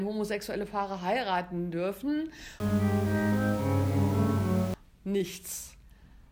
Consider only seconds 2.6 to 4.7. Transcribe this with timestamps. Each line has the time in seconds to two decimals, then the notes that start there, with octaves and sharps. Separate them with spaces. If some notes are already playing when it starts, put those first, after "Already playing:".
Already playing: G2 G#3
2.80 G4
3.06 G#2 D#4
3.32 C4
3.58 G2 C#3
3.85 C#3
4.11 A3
4.38 F#3